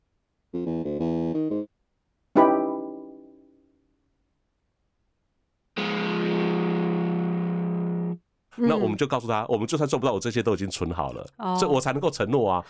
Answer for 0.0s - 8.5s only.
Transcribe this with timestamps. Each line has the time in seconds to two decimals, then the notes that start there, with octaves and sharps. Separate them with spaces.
0.53 F2
0.66 E2
0.84 D2
0.99 E2
1.34 D#3
1.50 G#2
2.36 C#4 D#4 E4 G4 B4 B5
5.78 F3 G#3